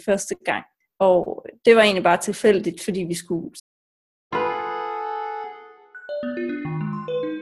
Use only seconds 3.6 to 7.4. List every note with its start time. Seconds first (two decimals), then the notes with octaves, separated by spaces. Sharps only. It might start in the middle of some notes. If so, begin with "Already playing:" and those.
4.32 F4 G#4 A4 B4 F#5
5.95 F#6
6.09 D5
6.23 B3
6.37 F4
6.49 D4
6.65 D#3
6.81 G#3
6.93 C6
7.08 B4
7.23 D#4